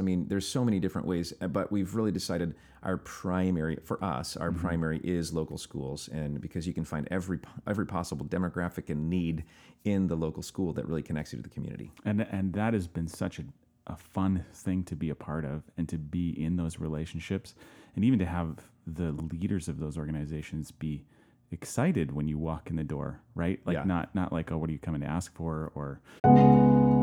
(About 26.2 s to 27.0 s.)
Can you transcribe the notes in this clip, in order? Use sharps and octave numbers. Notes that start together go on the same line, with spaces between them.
C#2 C#3 G#3 B3 F#5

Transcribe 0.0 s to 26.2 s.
I mean, there's so many different ways, uh, but we've really decided our primary for us, our mm-hmm. primary is local schools, and because you can find every every possible demographic and need in the local school that really connects you to the community. and and that has been such a, a fun thing to be a part of and to be in those relationships and even to have the leaders of those organizations be excited when you walk in the door right like Yeah. not not like oh what are you coming to ask for or